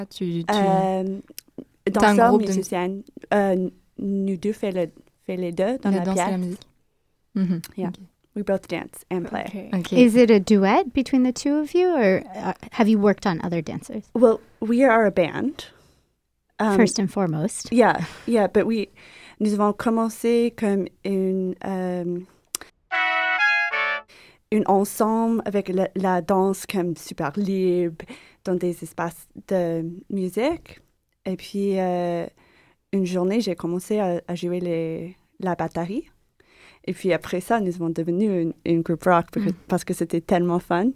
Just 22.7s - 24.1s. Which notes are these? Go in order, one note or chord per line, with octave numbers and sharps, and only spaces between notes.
E4 F#4 E5 F#5
F5 G#5
A3 F#4 A4 C#5 D5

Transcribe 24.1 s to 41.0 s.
une ensemble avec la, la, danse comme super libre dans des espaces de musique. Et puis, euh, une journée, j'ai commencé à, à jouer les, la batterie. Et puis après ça, nous sommes devenus une, groupe rock parce que, mm. parce que c'était tellement fun.